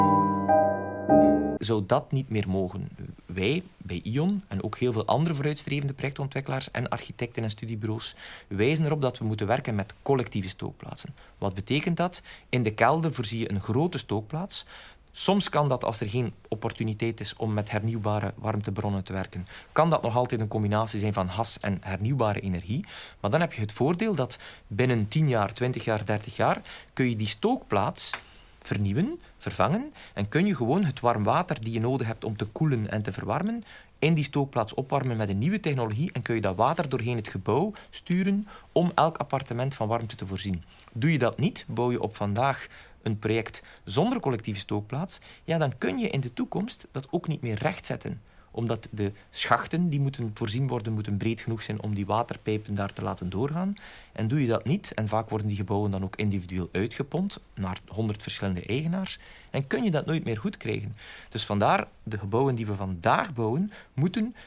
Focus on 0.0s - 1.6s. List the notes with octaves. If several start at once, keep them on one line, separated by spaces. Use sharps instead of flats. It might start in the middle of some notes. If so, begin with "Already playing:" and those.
Already playing: G2 D#3 G3 G5 B5
D#5 G5
D2 D3 G#3 D#5 G5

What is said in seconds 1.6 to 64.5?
zou dat niet meer mogen. Wij bij ION en ook heel veel andere vooruitstrevende projectontwikkelaars en architecten en studiebureaus wijzen erop dat we moeten werken met collectieve stookplaatsen. Wat betekent dat? In de kelder voorzie je een grote stookplaats. Soms kan dat, als er geen opportuniteit is om met hernieuwbare warmtebronnen te werken, kan dat nog altijd een combinatie zijn van has en hernieuwbare energie. Maar dan heb je het voordeel dat binnen 10 jaar, 20 jaar, 30 jaar kun je die stookplaats vernieuwen, vervangen en kun je gewoon het warm water die je nodig hebt om te koelen en te verwarmen in die stookplaats opwarmen met een nieuwe technologie en kun je dat water doorheen het gebouw sturen om elk appartement van warmte te voorzien. Doe je dat niet, bouw je op vandaag een project zonder collectieve stookplaats, ja, dan kun je in de toekomst dat ook niet meer rechtzetten omdat de schachten die moeten voorzien worden, moeten breed genoeg zijn om die waterpijpen daar te laten doorgaan. En doe je dat niet, en vaak worden die gebouwen dan ook individueel uitgepompt naar 100 verschillende eigenaars, en kun je dat nooit meer goed krijgen. Dus vandaar, de gebouwen die we vandaag bouwen, moeten